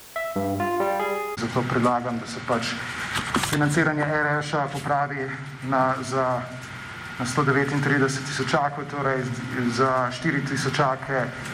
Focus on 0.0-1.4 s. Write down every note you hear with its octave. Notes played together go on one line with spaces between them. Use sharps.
E5
G2
F4
G3
G#4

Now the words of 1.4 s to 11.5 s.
Zato predlagam, da se pač financiranje RŠ-a popravi na, za na 139 tisočakov, torej za 4 tisočake